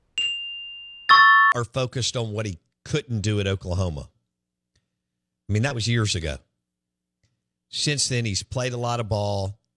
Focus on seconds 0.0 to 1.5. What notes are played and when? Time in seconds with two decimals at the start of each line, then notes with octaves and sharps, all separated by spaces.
0.18 F7
1.09 C#6 E6 A6